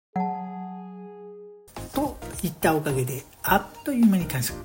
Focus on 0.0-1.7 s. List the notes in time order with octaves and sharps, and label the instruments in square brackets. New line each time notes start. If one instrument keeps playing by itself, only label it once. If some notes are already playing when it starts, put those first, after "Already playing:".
[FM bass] F#3 [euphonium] G#4 [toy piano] F#5 A5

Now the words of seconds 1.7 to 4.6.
といったおかげであっという間に完食。